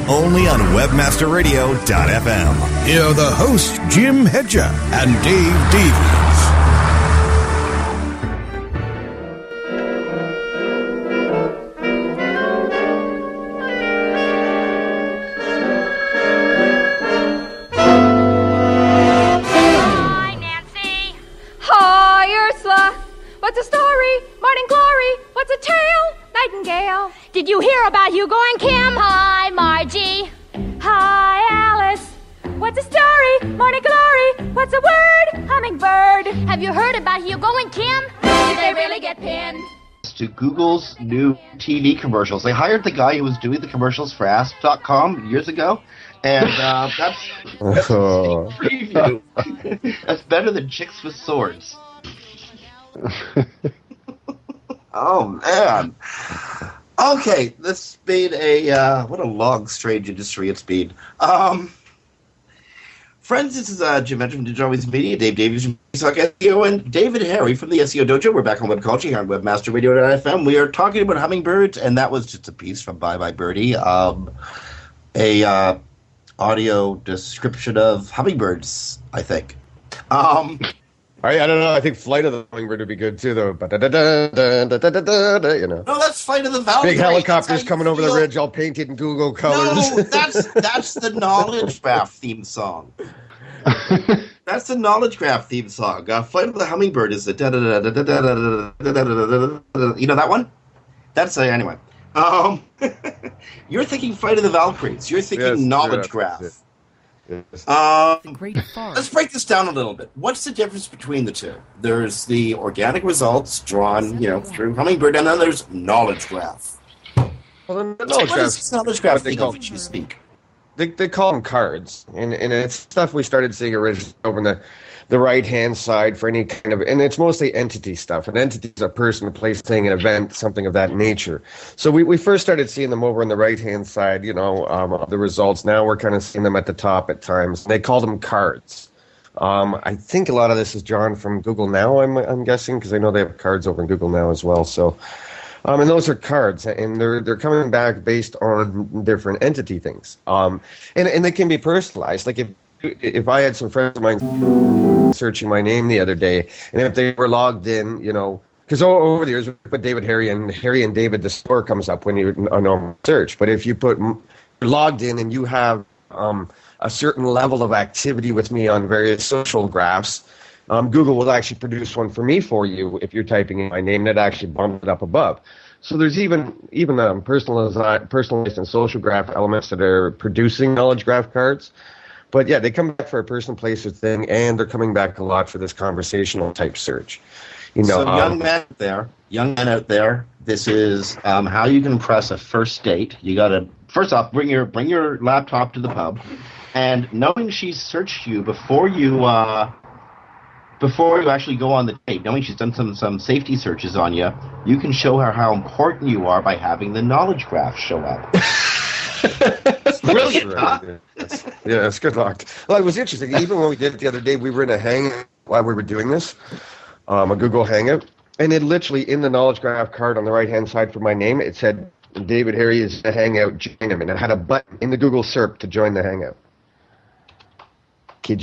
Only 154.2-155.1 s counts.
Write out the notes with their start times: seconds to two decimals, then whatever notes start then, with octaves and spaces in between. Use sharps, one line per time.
154.21 C3
154.42 G3 B3 F#4
154.62 A2
154.83 E3 G3 C4 G4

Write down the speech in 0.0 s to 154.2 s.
only on WebmasterRadio.fm. Here are the hosts, Jim Hedger and Dave Davies. TV commercials. They hired the guy who was doing the commercials for Ask.com years ago, and uh, that's, that's Oh. preview. that's better than Chicks with Swords. oh man. Okay, this has been a uh, what a long, strange industry it's been. Um, friends, this is uh, Jim Hedger from Digital Media, Dave Davies from Talk SEO, and David Harry from the SEO Dojo. We're back on Webcology here on WebmasterRadio.fm. We are talking about hummingbirds, and that was just a piece from Bye Bye Birdie, um, a uh, audio description of hummingbirds, I think. Um, I, I don't know. I think Flight of the Hummingbird would be good too, though. But you know, no, that's Fight of the Valley. big helicopters coming over the ridge, all painted in Google colors. No, that's that's the knowledge graph theme song. That's the knowledge graph theme song. Uh, Flight of the Hummingbird is the da da da da da da da da da da da. You know that one? That's uh, anyway. Um, you're thinking Flight of the Valkyries. You're thinking Yes, knowledge yeah, graph. Um, that's Great forest. let's break this down a little bit. What's the difference between the two? There's the organic results drawn, you know, through Hummingbird, and then there's knowledge graph. Well, the What knowledge is graph, this knowledge graph they call- you speak? they, they call them cards, and and it's stuff we started seeing originally over in the the right hand side for any kind of, and it's mostly entity stuff. An entity is a person, a place, thing, an event, something of that nature. So we, we first started seeing them over on the right hand side, you know, um, the results. Now we're kind of seeing them at the top at times. They call them cards. Um, I think a lot of this is drawn from Google Now. I'm I'm guessing because I know they have cards over in Google Now as well. So. Um, and those are cards, and they're they're coming back based on different entity things. Um, and and they can be personalized. Like if if I had some friends of mine